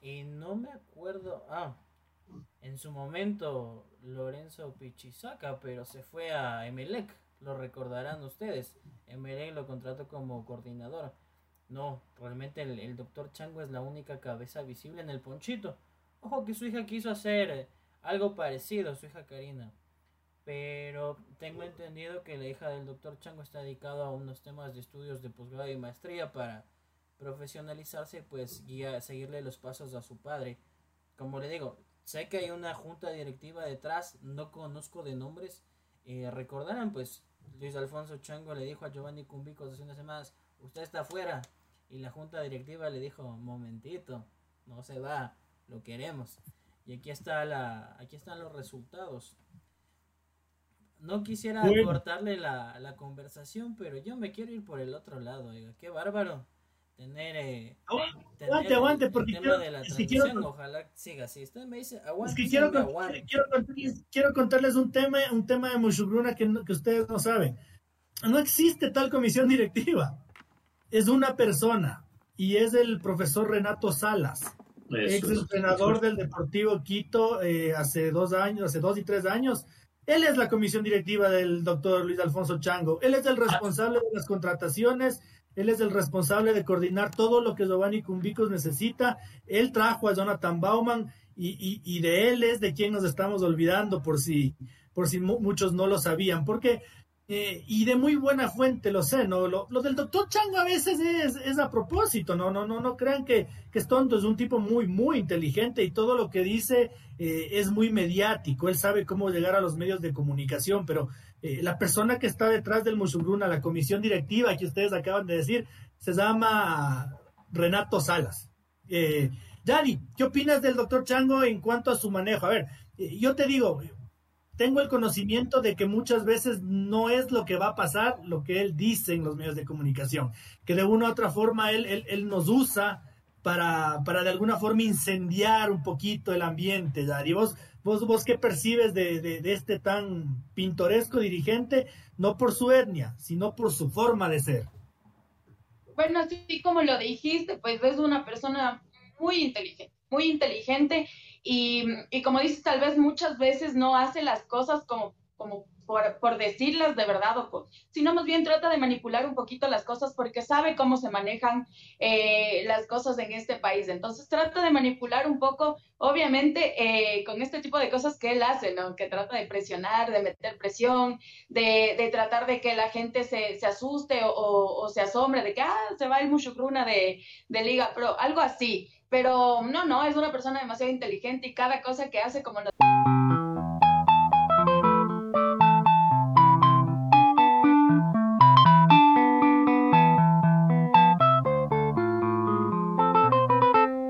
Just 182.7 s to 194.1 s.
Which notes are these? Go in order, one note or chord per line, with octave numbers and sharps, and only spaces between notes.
C3 G#5
C3
E3
E2
E2 G#5
E2 A5
E2 G#5
E5
F3
C5
A3 B4
A3
A3 D5
E3 A5
E3 A5
C3
E3 B5
C3 C6
C3
D4 G#5
B3 A5
D4
E3
A3
C3 B5
C6
E3 B5
D4 A5
B3
D4
B3
E3 A5
E3
E3
B3
F3 A5
C3 E5
D2 C5
D2 A4
A2 F4
A2
G#3
F3
C4 A4
A4
B2
C5
C4 B4
B4
C4 A4